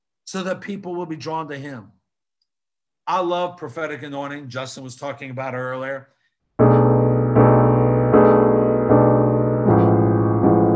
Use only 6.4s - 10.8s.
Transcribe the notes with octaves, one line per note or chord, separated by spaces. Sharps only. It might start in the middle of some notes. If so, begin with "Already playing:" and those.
B1 B2 A3 D4 G#4
B1 B2 A3 D4 G#4
B1 B2 A3 D4 G#4
B1 B2 A3 D4 G#4
A1 A2 F3 G#3
A1 A2 F3 G#3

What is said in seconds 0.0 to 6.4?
so that people will be drawn to him. I love prophetic anointing. Justin was talking about earlier.